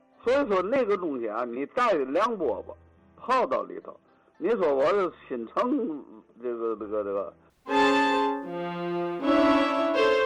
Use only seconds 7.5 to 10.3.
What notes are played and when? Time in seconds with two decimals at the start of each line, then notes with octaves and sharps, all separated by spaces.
7.69 C#4 G#4 C5 A5
8.45 F3
9.23 C#4 D4 E4 C#5 E5
9.93 A4 C5 C#5